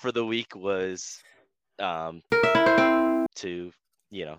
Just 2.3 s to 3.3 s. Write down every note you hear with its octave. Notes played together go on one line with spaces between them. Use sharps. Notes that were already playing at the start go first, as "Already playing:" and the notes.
A#4
E5
E4
C5
C4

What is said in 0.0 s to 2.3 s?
for the week was um,